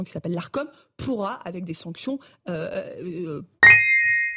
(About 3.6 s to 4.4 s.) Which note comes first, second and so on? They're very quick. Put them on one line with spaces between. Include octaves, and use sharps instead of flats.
A#6 C7 D#7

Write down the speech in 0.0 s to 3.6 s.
qui s'appelle l'ARCOM, pourra, avec des sanctions, euh, euh,